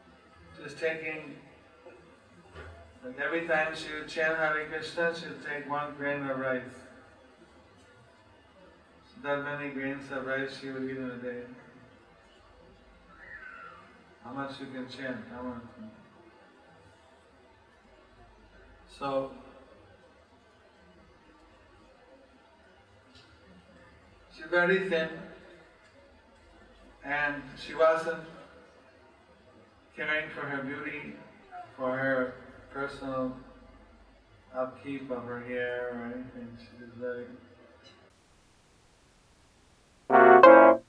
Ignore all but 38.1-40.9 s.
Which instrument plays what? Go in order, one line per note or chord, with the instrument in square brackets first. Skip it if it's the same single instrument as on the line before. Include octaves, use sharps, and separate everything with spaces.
[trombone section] C3 A#3 F#4
[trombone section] A#2 C#4 E4 [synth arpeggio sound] C5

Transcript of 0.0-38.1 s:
just taking, like every time she would chant Hare Krishna, she would take one grain of rice. That many grains of rice she would eat in a day. How much you can chant? How much? So, she's very thin and she wasn't caring for her beauty, for her personal upkeep of her hair or anything. She was very